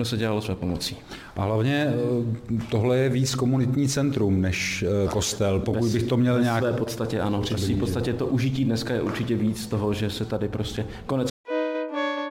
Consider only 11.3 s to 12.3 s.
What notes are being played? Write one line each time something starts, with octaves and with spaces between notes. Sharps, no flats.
D#4 B4
D4 C#5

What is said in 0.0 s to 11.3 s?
se dělalo své pomocí. A hlavně eh, tohle je víc komunitní centrum než eh, kostel, pokud bych to měl nějak... své podstatě ano. Ve své podstatě to užití dneska je určitě víc toho, že se tady prostě, konec